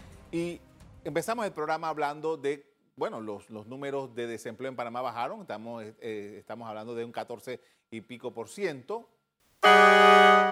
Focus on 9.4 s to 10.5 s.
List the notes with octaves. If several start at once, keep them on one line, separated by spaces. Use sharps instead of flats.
G3 G4 G#4 D#5 F#5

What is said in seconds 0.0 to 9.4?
Y empezamos el programa hablando de, bueno, los, números de desempleo en Panamá bajaron, estamos, eh, estamos hablando de un 14 y pico por ciento.